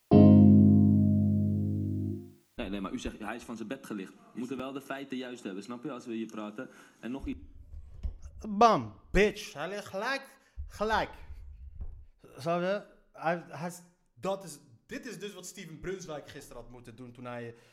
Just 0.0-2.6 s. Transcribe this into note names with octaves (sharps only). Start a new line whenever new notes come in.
G2 D3 G#3 C4 D#4 F4